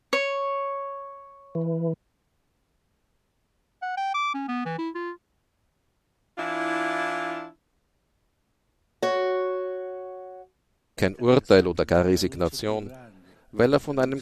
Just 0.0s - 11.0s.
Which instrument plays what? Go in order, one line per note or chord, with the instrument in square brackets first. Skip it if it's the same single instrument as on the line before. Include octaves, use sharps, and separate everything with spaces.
[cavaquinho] C#5
[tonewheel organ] E3
[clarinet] F#5
G5
D6
C#4
B3
E3
E4
F4
[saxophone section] E3 D4 E4 F4
[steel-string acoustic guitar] F#4 C#5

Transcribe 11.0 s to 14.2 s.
kein Urteil oder gar Resignation, weil er von einem